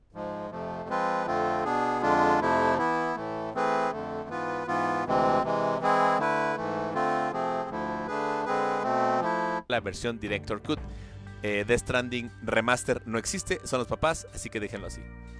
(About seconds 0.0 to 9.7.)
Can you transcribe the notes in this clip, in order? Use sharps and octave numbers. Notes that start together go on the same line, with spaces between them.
G#2 F3 G#3
F2 C3 F3 A3
F3 G#3 C4 F4 B4
F2 D3 A3 C4 F4
B2 B3 D4 G#4
F2 D3 G#3 D4 F4
F2 C3 F3 A3 E4
E3 B3 E4
A2 E3 A3
E3 A3 C4 G#4 B4
F2 D3 A3
G#2 E3 B3 F4 B4
G#2 E3 B3 F4
D2 C3 E3 G#3 C4
C3 E3 G#3
E3 G#3 C4 E4 G#4
D3 A3 E4 B4
G#2 E3 A3
D3 A3 C4 F4
C3 F3 A3 C4 G#4
D2 D3 F3 A3 E4
D3 A3 D4 G#4 B4
D3 G#3 C4 G#4 B4
B2 A3 C4
F3 A3 E4